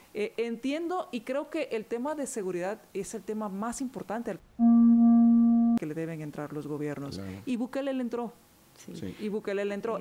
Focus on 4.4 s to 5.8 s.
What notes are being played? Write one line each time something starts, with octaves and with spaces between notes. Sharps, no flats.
A#3
A#3